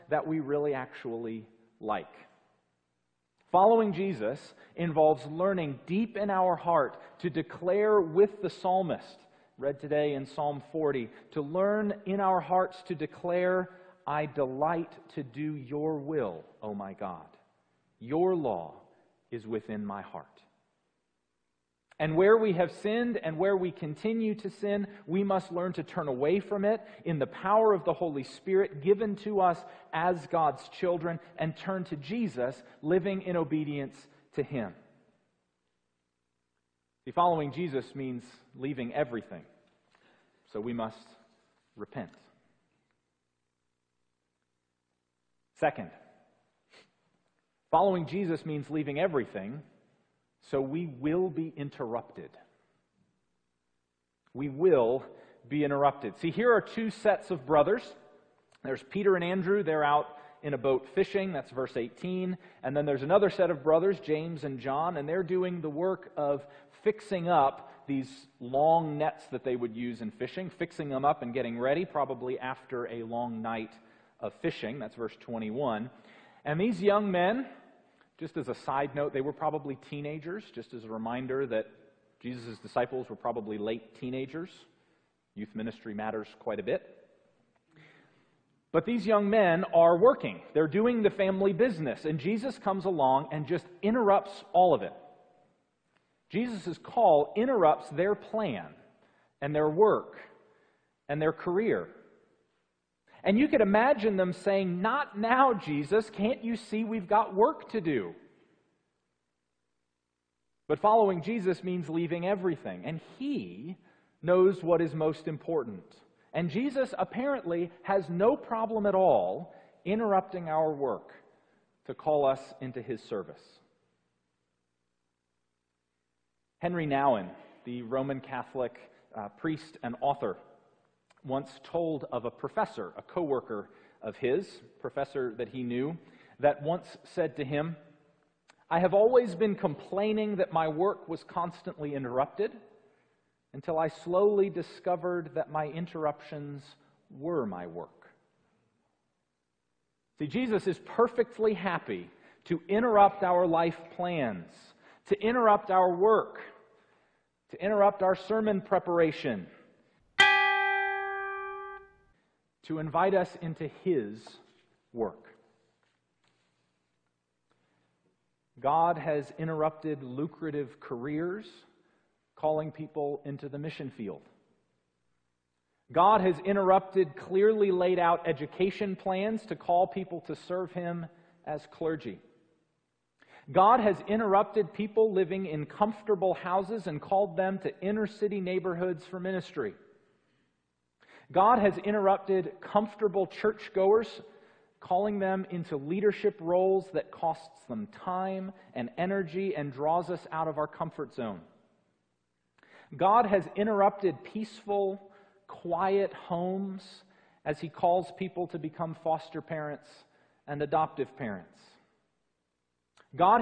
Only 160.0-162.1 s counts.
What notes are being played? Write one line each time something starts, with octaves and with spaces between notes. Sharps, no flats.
G4 G#5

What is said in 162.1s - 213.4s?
to invite us into His work. God has interrupted lucrative careers, calling people into the mission field. God has interrupted clearly laid out education plans to call people to serve Him as clergy. God has interrupted people living in comfortable houses and called them to inner city neighborhoods for ministry. God has interrupted comfortable churchgoers, calling them into leadership roles that costs them time and energy and draws us out of our comfort zone. God has interrupted peaceful, quiet homes as He calls people to become foster parents and adoptive parents. God